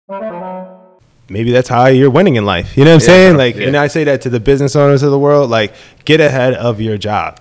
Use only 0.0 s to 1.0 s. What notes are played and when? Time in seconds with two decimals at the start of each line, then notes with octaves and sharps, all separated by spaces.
0.10 G3
0.19 A3
0.29 F3
0.39 F#3